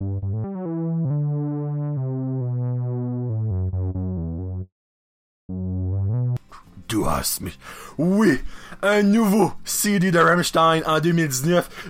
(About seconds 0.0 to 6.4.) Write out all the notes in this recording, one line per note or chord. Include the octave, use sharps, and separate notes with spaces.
G2
G2
A2
G3
F#3
E3
C3
D3
C3
B2
A2
F#2
F#2
F#2
E2
F#2
F#2
G2
A2
B2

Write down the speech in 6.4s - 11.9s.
do us. Oui, un nouveau CD de Rammstein en 2019.